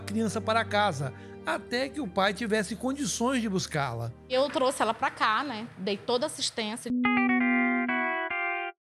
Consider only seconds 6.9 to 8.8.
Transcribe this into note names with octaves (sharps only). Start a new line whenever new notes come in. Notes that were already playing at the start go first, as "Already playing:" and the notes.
Already playing: B3
G#4
G4
F#4
F4 G4
E4 F#4
F4 G4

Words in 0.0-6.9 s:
criança para casa, até que o pai tivesse condições de buscá-la. Eu trouxe ela para cá, né? Dei toda assistência